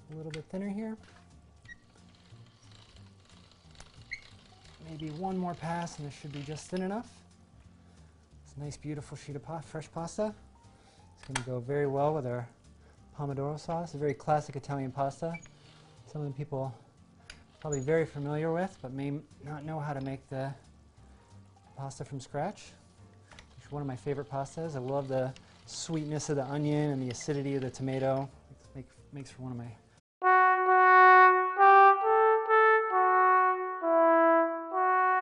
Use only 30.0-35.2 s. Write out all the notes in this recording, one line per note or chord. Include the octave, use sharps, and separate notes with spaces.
F#4
F#4
G4
A4
A4
F#4
E4
F#4